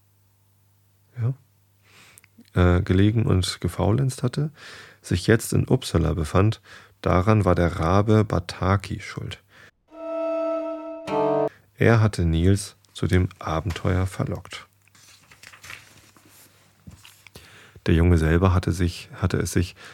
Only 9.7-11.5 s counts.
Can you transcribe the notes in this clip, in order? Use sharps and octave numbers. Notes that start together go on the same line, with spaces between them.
D#4 E5
D3 G3 A3 D4 D#4